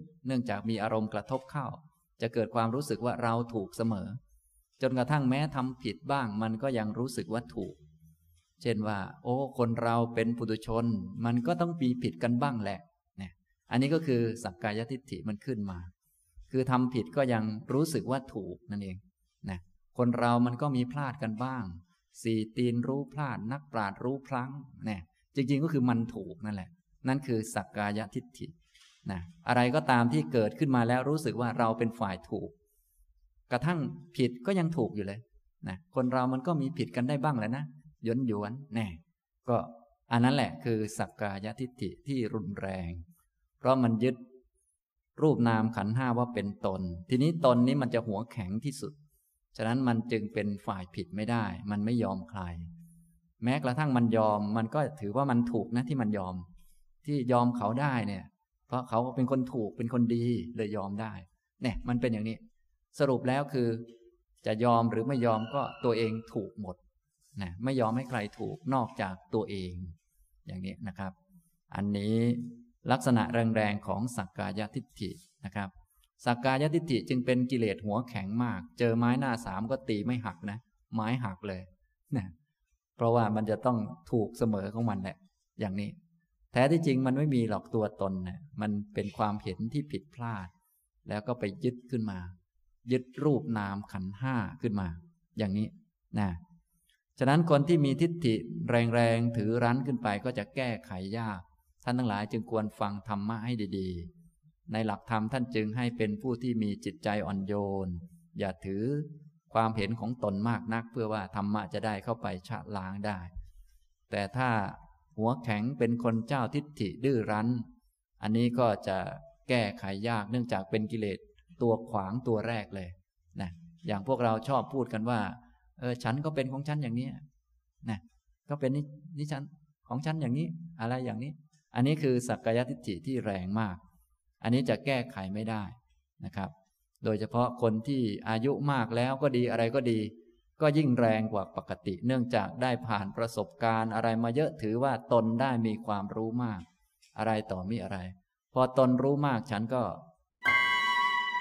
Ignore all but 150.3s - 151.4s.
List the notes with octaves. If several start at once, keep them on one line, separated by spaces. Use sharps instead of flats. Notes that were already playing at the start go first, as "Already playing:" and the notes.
B5 C#6 G6 C7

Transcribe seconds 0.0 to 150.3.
เนื่องจากมีอารมณ์กระทบเข้าจะเกิดความรู้สึกว่าเราถูกเสมอจนกระทั่งแม้ทำผิดบ้างมันก็ยังรู้สึกว่าถูกเช่นว่า โอ้ คนเราเป็นปุถุชนมันก็ต้องมีผิดกันบ้างแหละเนี่ยอันนี้ก็คือสักกายทิฏฐิมันขึ้นมาคือทำผิดก็ยังรู้สึกว่าถูกนั่นเองนะคนเรามันก็มีพลาดกันบ้างสี่ตีนรู้พลาด นักปราดรู้พลั้งเนี่ยจริงๆก็คือมันถูกนั่นแหละนั่นคือสักกายทิฏฐินะอะไรก็ตามที่เกิดขึ้นมาแล้วรู้สึกว่าเราเป็นฝ่ายถูกกระทั่งผิดก็ยังถูกอยู่เลยนะคนเรามันก็มีผิดกันได้บ้างแหละนะย้อนยวนแน่ก็อันนั้นแหละคือสักกายทิฏฐิที่รุนแรงเพราะมันยึดรูปนามขันห้าว่าเป็นตน ทีนี้ตนนี้มันจะหัวแข็งที่สุดฉะนั้นมันจึงเป็นฝ่ายผิดไม่ได้ มันไม่ยอมใครแม้กระทั่งมันยอม มันก็ถือว่ามันถูกนะที่มันยอมที่ยอมเขาได้เนี่ยเพราะเขาเป็นคนถูกเป็นคนดีเลยยอมได้เนี่ยมันเป็นอย่างนี้สรุปแล้วคือจะยอมหรือไม่ยอมก็ตัวเองถูกหมดนะไม่ยอมให้ใครถูกนอกจากตัวเองอย่างนี้นะครับอันนี้ลักษณะแรงๆของสักกายทิฏฐินะครับสักกายทิฏฐิจึงเป็นกิเลสหัวแข็งมาก เจอไม้หน้าสามก็ตีไม่หักนะไม้หักเลยนะเพราะว่ามันจะต้องถูกเสมอของมันแหละอย่างนี้แท้ที่จริงมันไม่มีหรอกตัวตนนะมันเป็นความเห็นที่ผิดพลาดแล้วก็ไปยึดขึ้นมายึดรูปนามขันห้าขึ้นมาอย่างนี้นะฉะนั้นคนที่มีทิฏฐิแรงๆถือรั้นขึ้นไปก็จะแก้ไขยากท่านทั้งหลายจึงควรฟังธรรมะให้ดี ๆในหลักธรรมท่านจึงให้เป็นผู้ที่มีจิตใจอ่อนโยนอย่าถือความเห็นของตนมากนักเพื่อว่าธรรมะจะได้เข้าไปชะล้างได้แต่ถ้าหัวแข็งเป็นคนเจ้าทิฏฐิดื้อรั้นอันนี้ก็จะแก้ไขยากเนื่องจากเป็นกิเลสตัวขวางตัวแรกเลยนะอย่างพวกเราชอบพูดกันว่าเออฉันก็เป็นของฉันอย่างนี้นะก็เป็นนี่นี่ฉันของฉันอย่างนี้อะไรอย่างนี้อันนี้คือสักกายทิฏฐิที่แรงมากอันนี้จะแก้ไขไม่ได้นะครับโดยเฉพาะคนที่อายุมากแล้วก็ดีอะไรก็ดีก็ยิ่งแรงกว่าปกติ เนื่องจากได้ผ่านประสบการณ์อะไรมาเยอะถือว่าตนได้มีความรู้มากอะไรต่อมีอะไรพอตนรู้มากฉันก็